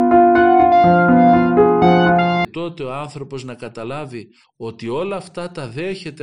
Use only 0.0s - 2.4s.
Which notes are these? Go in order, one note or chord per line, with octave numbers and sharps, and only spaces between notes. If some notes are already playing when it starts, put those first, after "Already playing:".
Already playing: B3 F4
F4
F4 F#5
F4
F5
F3
B3
F4
G#4
F3 F#5
F4
F5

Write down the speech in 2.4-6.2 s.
τότε ο άνθρωπος να καταλάβει ότι όλα αυτά τα δέχεται